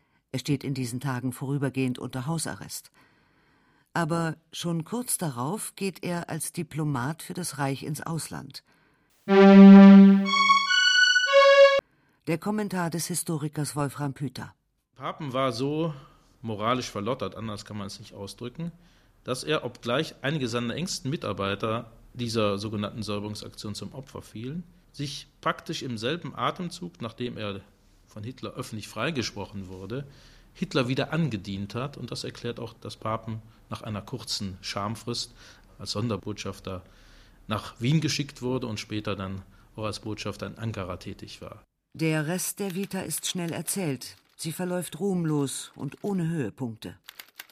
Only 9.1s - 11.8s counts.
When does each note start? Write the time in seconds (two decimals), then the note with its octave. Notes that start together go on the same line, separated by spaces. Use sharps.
9.27 G3
10.24 C#6
10.65 F#6
11.26 C#5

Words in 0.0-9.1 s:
Er steht in diesen Tagen vorübergehend unter Hausarrest. Aber schon kurz darauf geht er als Diplomat für das Reich ins Ausland.